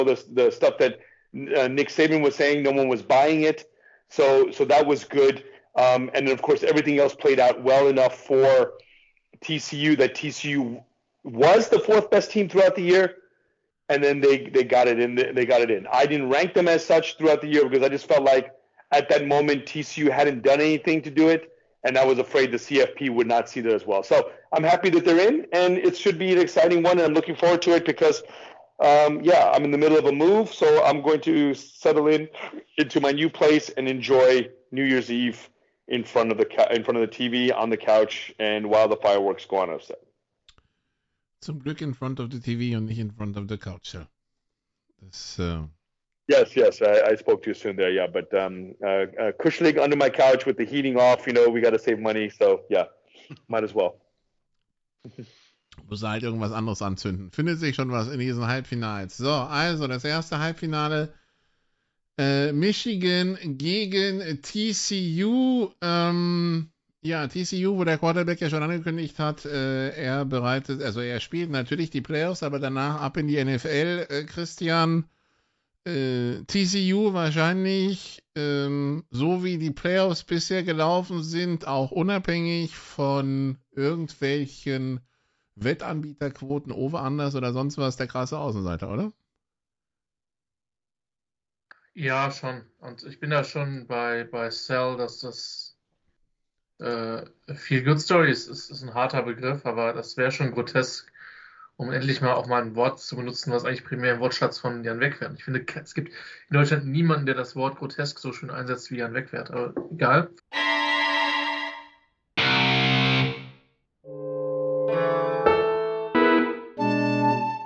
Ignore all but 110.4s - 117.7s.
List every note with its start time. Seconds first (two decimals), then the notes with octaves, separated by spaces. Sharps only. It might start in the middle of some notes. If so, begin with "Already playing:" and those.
110.54 D4 E5 A#5 C6 G#6 B6
112.38 C2
114.06 D3 G#4 C5
114.88 E3 A3
115.46 A4
116.15 B3 E4 G#4 A#4
116.79 B2 G#3 D4 A5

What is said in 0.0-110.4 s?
the, the stuff that uh, Nick Saban was saying. No one was buying it. So, so that was good. Um, and then, of course, everything else played out well enough for TCU that TCU was the fourth best team throughout the year. And then they, they got it in. They got it in. I didn't rank them as such throughout the year because I just felt like at that moment TCU hadn't done anything to do it and I was afraid the CFP would not see that as well. So I'm happy that they're in, and it should be an exciting one, and I'm looking forward to it because, um, yeah, I'm in the middle of a move, so I'm going to settle in into my new place and enjoy New Year's Eve in front of the ca- in front of the TV on the couch and while the fireworks go on outside. Zum Glück in front of the TV und nicht in front of the couch. Das äh, Yes, yes, I, I, spoke too soon there. Yeah, but um, uh, uh, cushioning under my couch with the heating off. You know, we got to save money, so yeah, might as well. Muss halt irgendwas anderes anzünden. Findet sich schon was in diesen Halbfinals. So, also das erste Halbfinale äh, Michigan gegen TCU. Ähm, ja, TCU, wo der Quarterback ja schon angekündigt hat, äh, er bereitet, also er spielt natürlich die Playoffs, aber danach ab in die NFL. Äh, Christian, äh, TCU wahrscheinlich, ähm, so wie die Playoffs bisher gelaufen sind, auch unabhängig von irgendwelchen Wettanbieterquoten, Over-Anders oder sonst was, der krasse Außenseiter, oder? Ja, schon. Und ich bin da schon bei, bei Cell, dass das äh, Feel Good Story ist, ist, ist ein harter Begriff, aber das wäre schon grotesk, um endlich mal auch mal ein Wort zu benutzen, was eigentlich primär im Wortschatz von Jan Wegwert. Ich finde, es gibt in Deutschland niemanden, der das Wort grotesk so schön einsetzt wie Jan Wegwert. Aber egal.